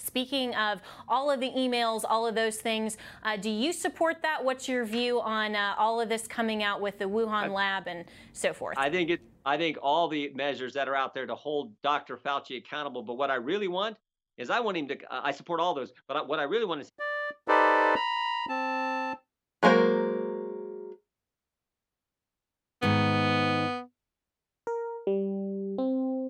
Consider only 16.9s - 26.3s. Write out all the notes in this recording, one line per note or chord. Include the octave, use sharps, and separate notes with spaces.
D5
D#4 G4 A4 B4 C5 D5
A#5 B5
C4 A5
F#3 G#3 A#3 A#4 C5
G#2 D#3 B3
A#4
G3
C4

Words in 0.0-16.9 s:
Speaking of all of the emails, all of those things, uh, do you support that? What's your view on uh, all of this coming out with the Wuhan I, lab and so forth? I think it. I think all the measures that are out there to hold Dr. Fauci accountable. But what I really want is I want him to, I support all those, but what I really want is